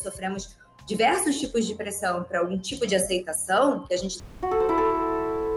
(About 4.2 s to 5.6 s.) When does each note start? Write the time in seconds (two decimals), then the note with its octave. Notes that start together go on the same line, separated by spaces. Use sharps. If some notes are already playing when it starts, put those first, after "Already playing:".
4.43 F#4
4.51 A4
4.60 C5
4.69 E4
4.78 A4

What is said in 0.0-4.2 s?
sofremos diversos tipos de pressão para algum tipo de aceitação, que a gente